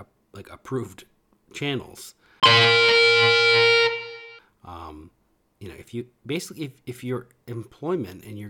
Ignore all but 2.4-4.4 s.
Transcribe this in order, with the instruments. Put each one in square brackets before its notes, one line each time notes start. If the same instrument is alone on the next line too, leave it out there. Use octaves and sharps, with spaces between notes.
[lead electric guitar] A#4 C6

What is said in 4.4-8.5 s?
um, you know if you basically if, if your employment and your